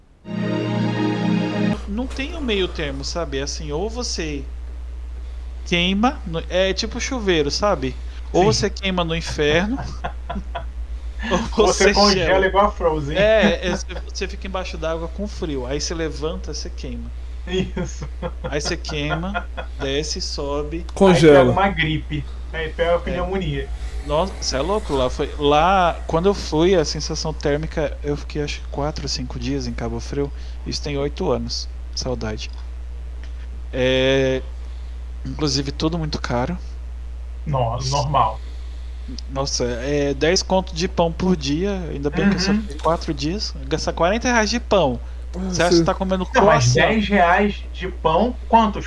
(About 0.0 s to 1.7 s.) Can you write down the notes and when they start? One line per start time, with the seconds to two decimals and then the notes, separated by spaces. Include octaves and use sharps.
0.23 A#2 F3 G#3 D#4 A#5
0.63 G#5
1.03 G#5